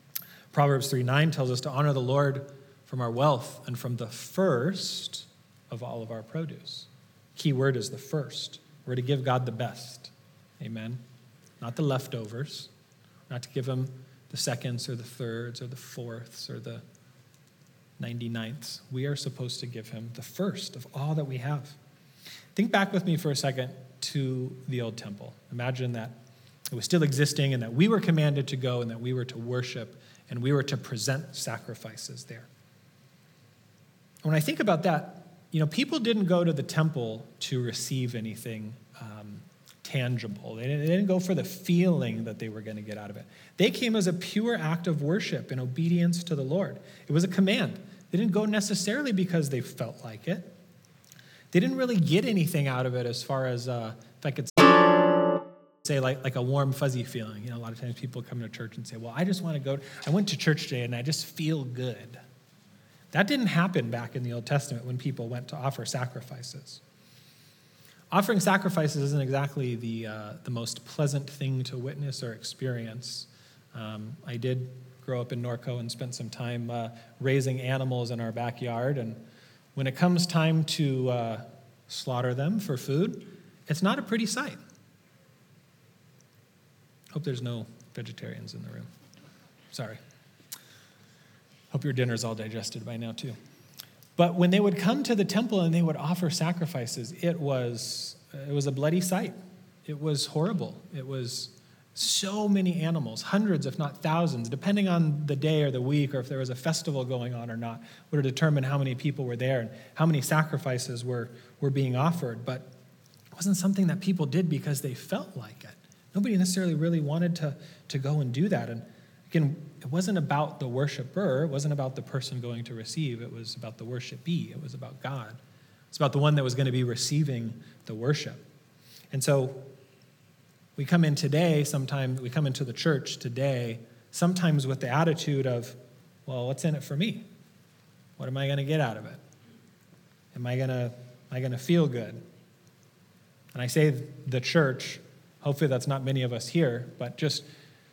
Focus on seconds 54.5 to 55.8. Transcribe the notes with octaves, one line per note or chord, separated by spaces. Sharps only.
F3 F#3 C#4 D4 A4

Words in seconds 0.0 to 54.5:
Proverbs 3 9 tells us to honor the Lord from our wealth and from the first of all of our produce. Key word is the first. We're to give God the best. Amen. Not the leftovers, not to give Him the seconds or the thirds or the fourths or the 99ths. We are supposed to give Him the first of all that we have. Think back with me for a second to the old temple. Imagine that it was still existing and that we were commanded to go and that we were to worship and we were to present sacrifices there. When I think about that, you know, people didn't go to the temple to receive anything um, tangible. They didn't, they didn't go for the feeling that they were going to get out of it. They came as a pure act of worship and obedience to the Lord. It was a command. They didn't go necessarily because they felt like it. They didn't really get anything out of it as far as, uh, if I could